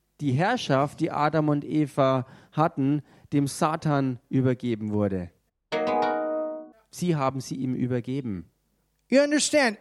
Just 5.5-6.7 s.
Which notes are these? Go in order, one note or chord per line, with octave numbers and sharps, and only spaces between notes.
F#3 A#3 D#4
G#3 B3
F#4 A#4